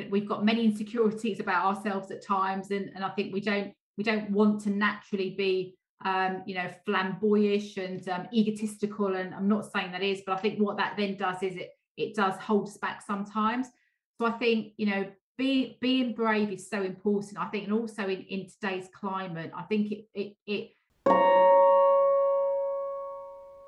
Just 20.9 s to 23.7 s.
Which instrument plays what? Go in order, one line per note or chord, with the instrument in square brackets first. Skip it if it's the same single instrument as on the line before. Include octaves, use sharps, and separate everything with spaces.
[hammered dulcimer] C#5 A#5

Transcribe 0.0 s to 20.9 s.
know, we've got many insecurities about ourselves at times and and i think we don't we don't want to naturally be um, you know flamboyant and um, egotistical and i'm not saying that is but i think what that then does is it it does hold us back sometimes. So i think you know be, being brave is so important i think and also in, in today's climate i think it, it it